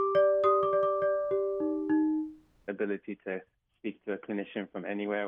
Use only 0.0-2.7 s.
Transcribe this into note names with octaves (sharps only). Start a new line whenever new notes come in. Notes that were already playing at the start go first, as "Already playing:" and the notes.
Already playing: G4 D6
D5
G4 D#6
D6
D5
D6
D5
G4
D#4
D#4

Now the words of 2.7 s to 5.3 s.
ability to speak to a clinician from anywhere